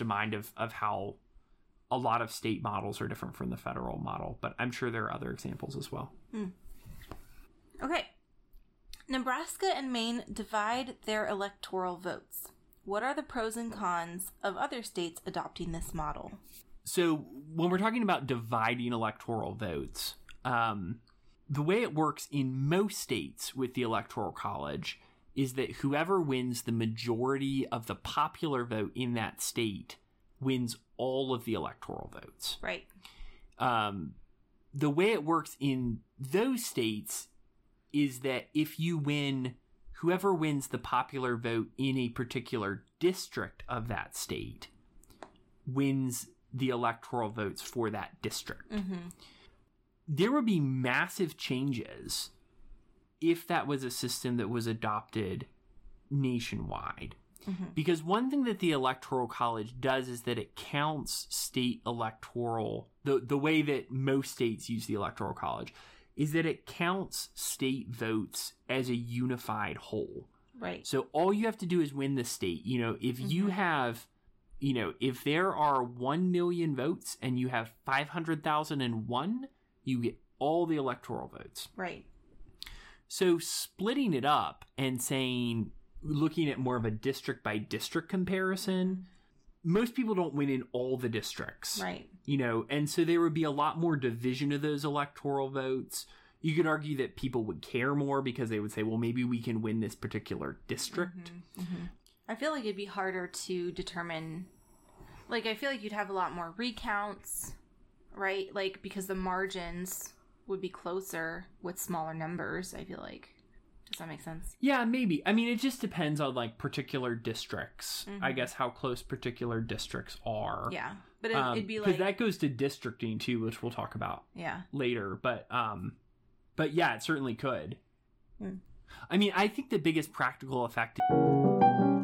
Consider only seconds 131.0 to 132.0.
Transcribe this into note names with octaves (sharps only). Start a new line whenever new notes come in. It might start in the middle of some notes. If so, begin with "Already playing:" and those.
Already playing: F#5
C#3 E3 A#3 C#4
C#3
G3 B3
B2 G5
G3 C#4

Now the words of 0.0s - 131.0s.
mind of of how a lot of state models are different from the federal model. But I'm sure there are other examples as well. Okay. Nebraska and Maine divide their electoral votes. What are the pros and cons of other states adopting this model? so when we're talking about dividing electoral votes, um, the way it works in most states with the electoral college is that whoever wins the majority of the popular vote in that state wins all of the electoral votes. Right. Um, the way it works in those states is that if you win, whoever wins the popular vote in a particular district of that state wins the electoral votes for that district. Mm-hmm. There would be massive changes if that was a system that was adopted nationwide. Mm-hmm. Because one thing that the Electoral College does is that it counts state electoral, the, the way that most states use the Electoral College, is that it counts state votes as a unified whole. Right. So all you have to do is win the state. You know, if you mm-hmm. have, you know, if there are 1 million votes and you have 500,001, you get all the electoral votes. Right. So splitting it up and saying, looking at more of a district by district comparison, most people don't win in all the districts. Right. You know, and so there would be a lot more division of those electoral votes. You could argue that people would care more because they would say, well, maybe we can win this particular district. Mm-hmm, mm-hmm. I feel like it'd be harder to determine. Like, I feel like you'd have a lot more recounts, right? Like, because the margins would be closer with smaller numbers, I feel like. Does that make sense? Yeah, maybe. I mean, it just depends on like particular districts. I guess how close particular districts are. Yeah. But it, Um, it'd be like. that goes to districting too, which we'll talk about yeah. later. But um, but yeah, it certainly could. Hmm. I mean, I think the biggest practical effect